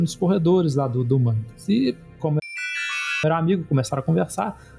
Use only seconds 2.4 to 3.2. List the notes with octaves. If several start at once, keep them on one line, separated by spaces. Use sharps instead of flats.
D7
F#6 B6 E7
F6 F#6 G#6 A6 F#7
C#6 D6 C#7 D#7 E7
F6 G#6